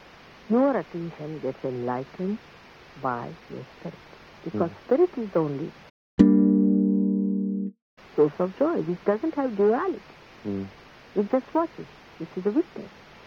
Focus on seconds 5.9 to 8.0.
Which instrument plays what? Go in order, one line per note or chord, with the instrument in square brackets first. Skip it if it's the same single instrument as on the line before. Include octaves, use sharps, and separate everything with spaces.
[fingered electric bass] G3 A#3 D4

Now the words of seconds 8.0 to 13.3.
source of joy, which doesn't have duality. Mm. It just watches. This is a witness.